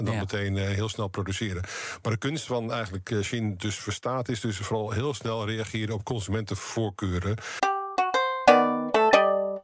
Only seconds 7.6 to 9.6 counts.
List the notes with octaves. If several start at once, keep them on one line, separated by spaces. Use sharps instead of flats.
G4
F#4
C5
D#3 B3 D5
A3 A4
G3 D5 D#5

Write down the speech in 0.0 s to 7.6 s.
en dan ja. meteen heel snel produceren. Maar de kunst van eigenlijk Shin dus verstaat is dus vooral heel snel reageren op consumentenvoorkeuren